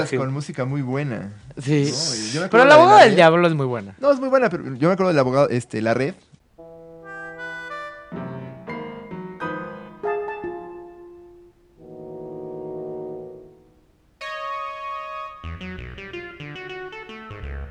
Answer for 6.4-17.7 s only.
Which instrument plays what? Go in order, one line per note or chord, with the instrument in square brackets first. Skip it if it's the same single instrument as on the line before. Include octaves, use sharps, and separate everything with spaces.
[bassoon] E3
[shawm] G4
B4
D5
[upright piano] F#2 A2 C3
G#1 A#3 B5 C7
F#3
G#1 F3 B4 D#6 G6
[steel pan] G#4 F5 A5
A5
[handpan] F4
[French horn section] A2 D#3 E3 A#3 D#4 F#4
[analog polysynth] C#5 D#5
[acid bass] E2
F#3
B1
G3
F4
D3
F#4
F#4
A4
A3
G#2
C#2